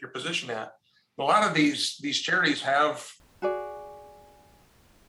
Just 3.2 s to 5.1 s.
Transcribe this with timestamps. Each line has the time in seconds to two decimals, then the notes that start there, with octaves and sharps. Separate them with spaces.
3.42 F#4 G#4 D5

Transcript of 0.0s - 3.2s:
your position at. A lot of these these charities have,